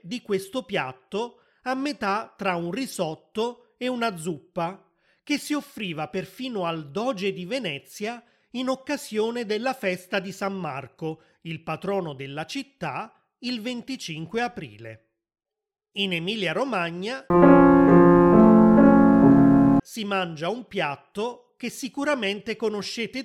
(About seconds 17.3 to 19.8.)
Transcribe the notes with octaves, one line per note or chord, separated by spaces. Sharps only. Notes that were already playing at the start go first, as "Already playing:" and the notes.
Already playing: F3
C#4
F3
A3
C#4
C#3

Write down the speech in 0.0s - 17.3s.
di questo piatto a metà tra un risotto e una zuppa che si offriva perfino al doge di Venezia in occasione della festa di San Marco, il patrono della città, il 25 aprile. In Emilia-Romagna